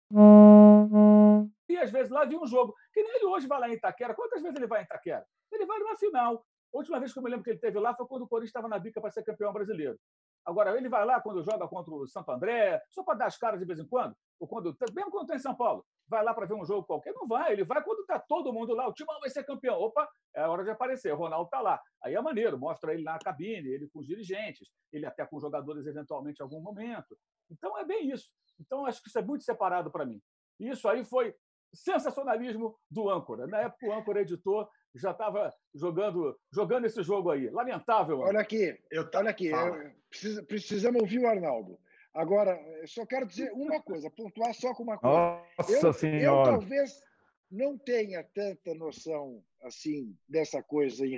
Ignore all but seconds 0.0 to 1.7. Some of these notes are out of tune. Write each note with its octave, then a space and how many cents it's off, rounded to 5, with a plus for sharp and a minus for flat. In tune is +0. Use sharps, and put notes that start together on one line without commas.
G#3 +15
G#3 +20